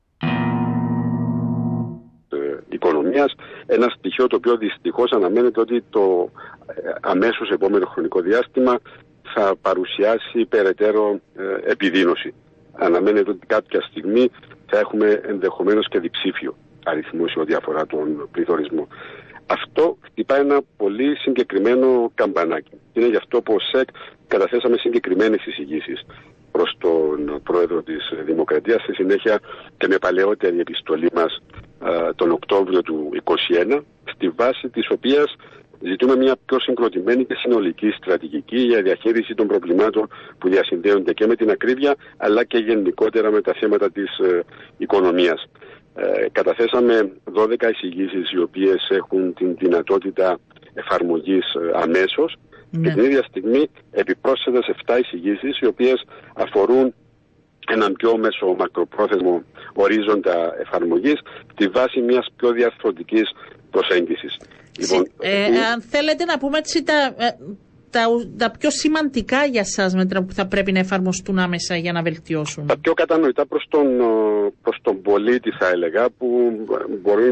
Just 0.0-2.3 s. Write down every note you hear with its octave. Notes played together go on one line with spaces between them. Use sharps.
E2 A#2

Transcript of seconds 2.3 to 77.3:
ε, οικονομίας. Ένα στοιχείο το οποίο δυστυχώς αναμένεται ότι το ε, αμέσως επόμενο χρονικό διάστημα θα παρουσιάσει περαιτέρω ε, επιδείνωση. Αναμένεται ότι κάποια στιγμή θα έχουμε ενδεχομένως και διψήφιο αριθμό σε ό,τι αφορά τον πληθωρισμό. Αυτό χτυπάει ένα πολύ συγκεκριμένο καμπανάκι. Είναι γι' αυτό που ο ΣΕΚ καταθέσαμε συγκεκριμένες εισηγήσεις προς τον πρόεδρο της Δημοκρατίας στη συνέχεια και με παλαιότερη επιστολή μας τον Οκτώβριο του 2021 στη βάση της οποίας ζητούμε μια πιο συγκροτημένη και συνολική στρατηγική για διαχείριση των προβλημάτων που διασυνδέονται και με την ακρίβεια αλλά και γενικότερα με τα θέματα της ε, οικονομίας. Ε, καταθέσαμε 12 εισηγήσεις οι οποίες έχουν την δυνατότητα εφαρμογής ε, αμέσως ναι. Και την ίδια στιγμή επιπρόσθετα σε 7 εισηγήσεις οι οποίες αφορούν έναν πιο μέσο μακροπρόθεσμο ορίζοντα εφαρμογής στη βάση μιας πιο διαρθρωτικής προσέγγισης. Λοιπόν, ε, αν θέλετε να πούμε έτσι τα, ε, τα, τα πιο σημαντικά για σας μέτρα που θα πρέπει να εφαρμοστούν άμεσα για να βελτιώσουν. Τα πιο κατανοητά προς τον, προς τον πολίτη θα έλεγα που μπορεί